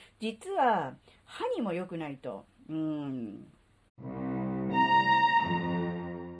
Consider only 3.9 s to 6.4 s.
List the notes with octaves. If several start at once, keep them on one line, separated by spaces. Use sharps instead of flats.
C2
A#5
F2